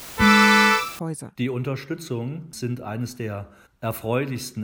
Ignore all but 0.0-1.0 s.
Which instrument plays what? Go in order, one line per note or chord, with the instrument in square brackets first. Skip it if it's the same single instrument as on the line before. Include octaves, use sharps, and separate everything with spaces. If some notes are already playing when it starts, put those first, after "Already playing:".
[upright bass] G#3 D#4 [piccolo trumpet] A4 [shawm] B4 [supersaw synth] D6 E6